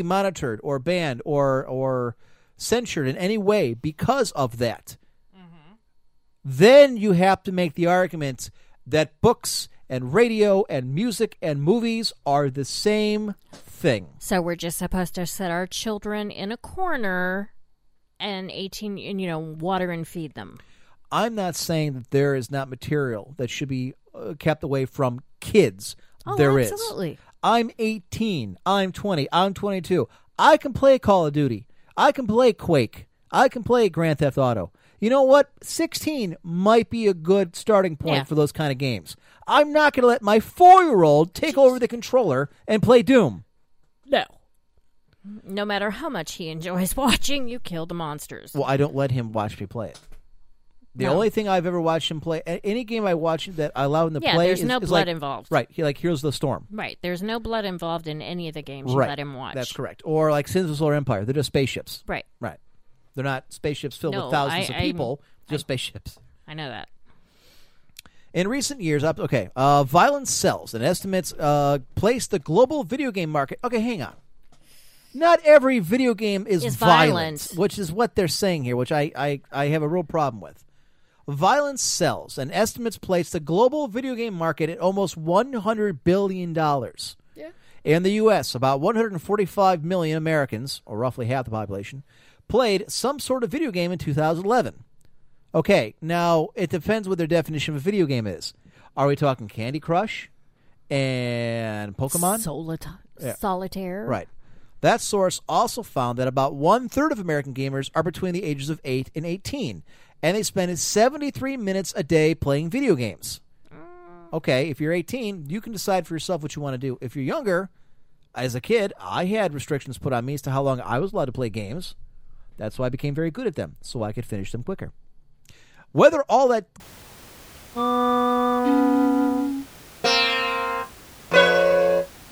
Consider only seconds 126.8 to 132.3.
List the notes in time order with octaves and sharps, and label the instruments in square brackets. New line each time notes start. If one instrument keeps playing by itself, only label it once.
[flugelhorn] B3 [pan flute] D6
[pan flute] C#4
[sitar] A#3 C4
F2 B4 C#5